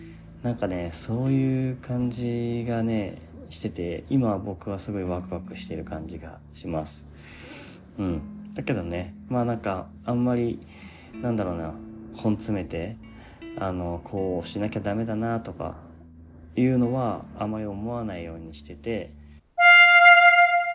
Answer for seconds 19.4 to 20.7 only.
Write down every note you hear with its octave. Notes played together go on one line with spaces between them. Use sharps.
F5